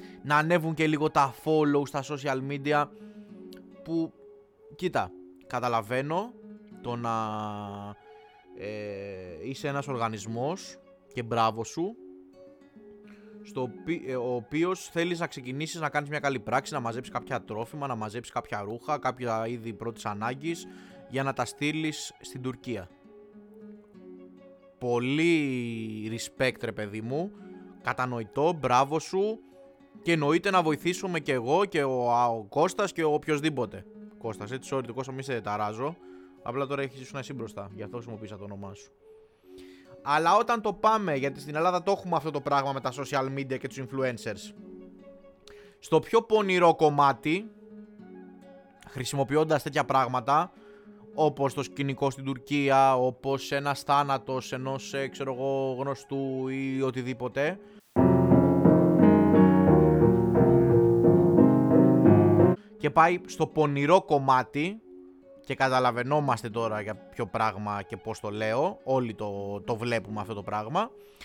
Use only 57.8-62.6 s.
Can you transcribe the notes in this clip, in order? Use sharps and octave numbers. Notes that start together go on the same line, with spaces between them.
F2 C3 F#3
F1 F2 C#3
F1 F2 D#3
F#2 D#3 G#3
F#2 D#3 F#3 C#4
D#2 D#3 F#3 A#3 F4
A#2 F#3 A#3
C#2 C3 F3 A#3
A#2 F3 A#3
G#1 F#2 F3 A#3
C3 D#3 G#3 C4
C3 D#3 F#3 C4
G#1 G#2 F3
C3 F#3 C4 F4